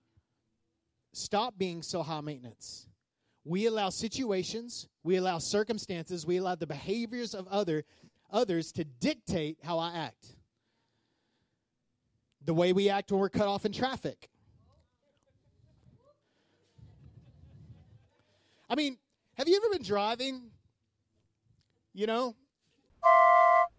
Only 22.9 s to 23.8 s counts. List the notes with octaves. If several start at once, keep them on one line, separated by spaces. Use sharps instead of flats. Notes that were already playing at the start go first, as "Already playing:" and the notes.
E5 F5 C6 D6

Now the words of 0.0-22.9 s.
Stop being so high maintenance. We allow situations, we allow circumstances, we allow the behaviors of other others to dictate how I act. The way we act when we're cut off in traffic I mean, have you ever been driving? You know,